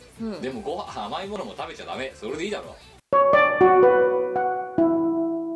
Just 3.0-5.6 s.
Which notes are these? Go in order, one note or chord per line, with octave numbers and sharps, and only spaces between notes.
C#5
D5
F#4
B4
F#5
E4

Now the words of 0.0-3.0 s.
うん。でもご飯甘いものも食べちゃダメ。それでいいだろ。